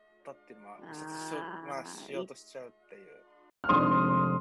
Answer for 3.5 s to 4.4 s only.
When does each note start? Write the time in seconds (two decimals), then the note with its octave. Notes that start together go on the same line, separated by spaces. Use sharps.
3.64 F6
3.69 F1 F2 D#3 G#3 D4 C6 D#6